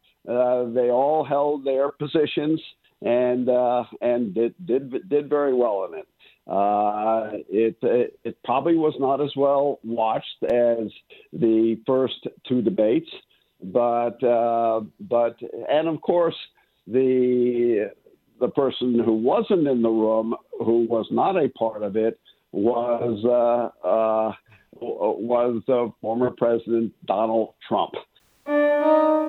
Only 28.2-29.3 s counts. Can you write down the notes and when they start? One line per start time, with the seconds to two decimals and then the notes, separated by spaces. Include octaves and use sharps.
28.47 D4
28.81 D#4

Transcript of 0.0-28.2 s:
they all held their positions and and did did did very well in it. Uh, it, it, probably was not as well watched as the first two debates, but uh, but and of course the the person who wasn't in the room, who was not a part of it, was uh, uh, was former President Donald Trump,